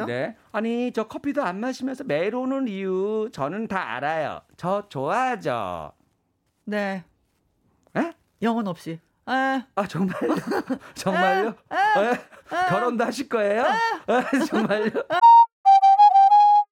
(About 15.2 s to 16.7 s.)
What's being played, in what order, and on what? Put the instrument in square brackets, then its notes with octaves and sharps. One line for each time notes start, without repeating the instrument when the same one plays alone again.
[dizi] A#5
G5
G5
G#5
F#5
G5
G#5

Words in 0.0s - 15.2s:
어, 네. 아니, 저 커피도 안 마시면서 매일 오는 이유 저는 다 알아요. 저 좋아하죠. 네. 에? 영혼 없이. 아, 아 정말요? 정말요? 에? 결혼도 하실 거예요? 에, 정말요?